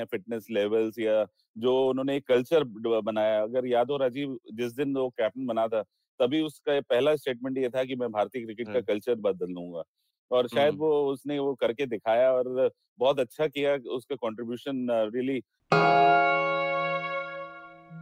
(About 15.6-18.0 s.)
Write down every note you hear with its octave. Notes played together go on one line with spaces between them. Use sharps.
E3 G#4 C#5 F5